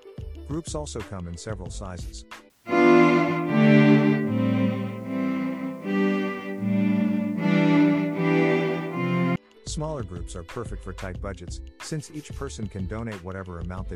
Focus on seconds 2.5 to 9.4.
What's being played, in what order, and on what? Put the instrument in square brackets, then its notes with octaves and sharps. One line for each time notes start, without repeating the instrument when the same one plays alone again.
[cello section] E3 B3 D4 F4
D3 A3 D4 G4
A2 G3 C4
E3 G3 C4
G3 B3 D4 G4
A2 G3 D4
E3 G3 D4
E3 B3 D4 G4
C3 F3 C4 F4